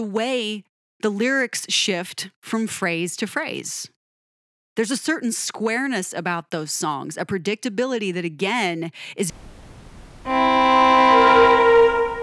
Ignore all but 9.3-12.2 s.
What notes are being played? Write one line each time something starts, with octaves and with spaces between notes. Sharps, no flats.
C4 E4
A#4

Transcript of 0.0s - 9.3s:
way the lyrics shift from phrase to phrase. There's a certain squareness about those songs, a predictability that, again, is